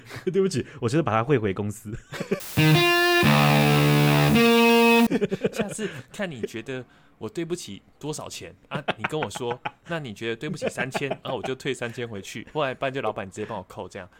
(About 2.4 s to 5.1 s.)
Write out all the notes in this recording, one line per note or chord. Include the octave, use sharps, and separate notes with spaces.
D#3
F4
D2
A#3